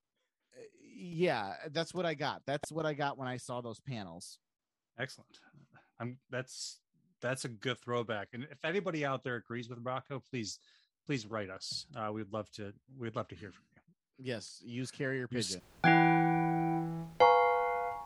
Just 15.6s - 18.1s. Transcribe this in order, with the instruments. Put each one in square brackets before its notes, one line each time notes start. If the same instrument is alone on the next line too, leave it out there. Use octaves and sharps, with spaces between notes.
[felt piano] E3 [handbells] E4 F#5 G5 [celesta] F#6 G#6 C7
[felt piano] B4 [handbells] F5 [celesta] G#5 A#5 C#6